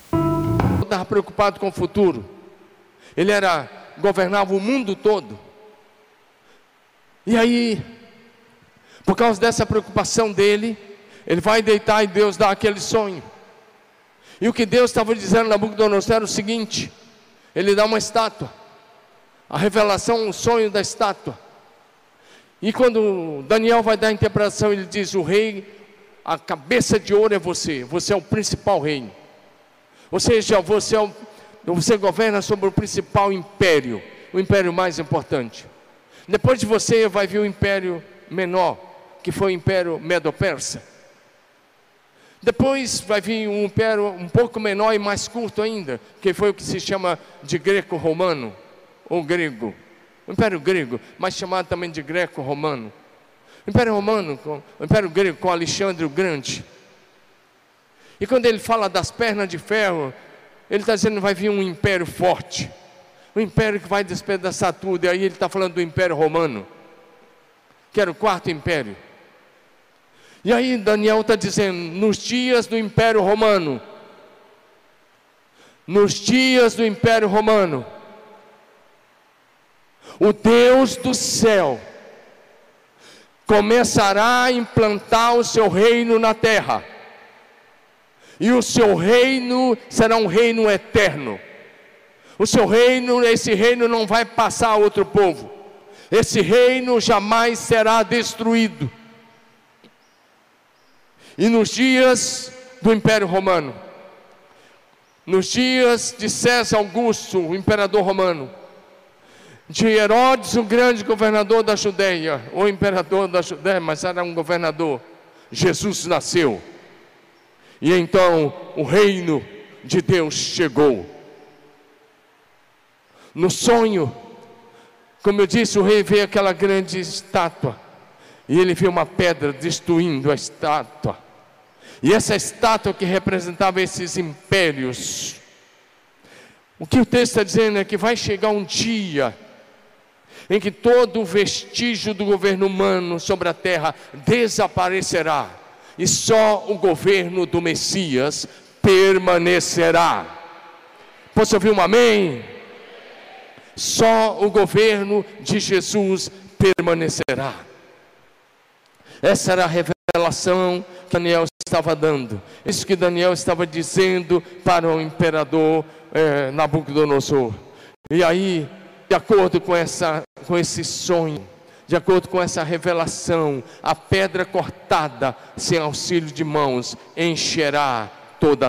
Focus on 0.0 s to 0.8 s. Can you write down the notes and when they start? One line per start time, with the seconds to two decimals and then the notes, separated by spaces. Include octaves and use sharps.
0.13 G1 E4
0.47 A#1
0.63 B1 F#2 B2 C#4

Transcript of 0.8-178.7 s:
estava preocupado com o futuro. Ele era governava o mundo todo. E aí, por causa dessa preocupação dele, ele vai deitar e Deus dá aquele sonho. E o que Deus estava dizendo a Nabucodonosor era o seguinte: ele dá uma estátua, a revelação, o sonho da estátua. E quando Daniel vai dar a interpretação, ele diz: O rei, a cabeça de ouro é você, você é o principal reino. Ou seja, você, é o, você governa sobre o principal império, o império mais importante. Depois de você vai vir o império menor, que foi o império Medo-Persa. Depois vai vir um império um pouco menor e mais curto ainda, que foi o que se chama de greco-romano, ou grego. O império grego, mas chamado também de greco-romano. O império romano, o império grego com Alexandre o Grande. E quando ele fala das pernas de ferro, ele está dizendo que vai vir um império forte, um império que vai despedaçar tudo. E aí ele está falando do império romano, que era o quarto império. E aí Daniel está dizendo: nos dias do império romano, nos dias do império romano, o Deus do céu começará a implantar o seu reino na terra e o seu reino será um reino eterno. O seu reino, esse reino não vai passar a outro povo. Esse reino jamais será destruído. E nos dias do Império Romano, nos dias de César Augusto, o imperador romano, de Herodes, o grande governador da Judéia, o imperador da Judéia, mas era um governador, Jesus nasceu. E então o reino de Deus chegou. No sonho, como eu disse, o rei vê aquela grande estátua, e ele vê uma pedra destruindo a estátua. E essa estátua que representava esses impérios. O que o texto está dizendo é que vai chegar um dia em que todo vestígio do governo humano sobre a terra desaparecerá e só o governo do Messias permanecerá. Posso ouvir um amém? Só o governo de Jesus permanecerá. Essa era a revelação que Daniel estava dando. Isso que Daniel estava dizendo para o imperador é, Nabucodonosor. E aí, de acordo com, essa, com esse sonho, de acordo com essa revelação, a pedra cortada, sem auxílio de mãos, encherá toda